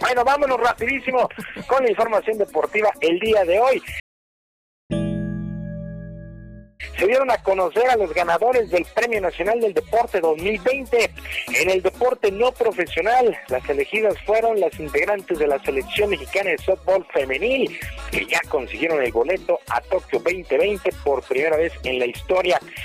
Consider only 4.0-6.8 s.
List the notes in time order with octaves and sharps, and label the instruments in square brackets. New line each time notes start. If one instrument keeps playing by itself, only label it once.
[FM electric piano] A1 A#2 E3 G#3 D5 G#6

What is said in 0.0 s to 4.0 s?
Bueno, vámonos rapidísimo con la información deportiva el día de hoy.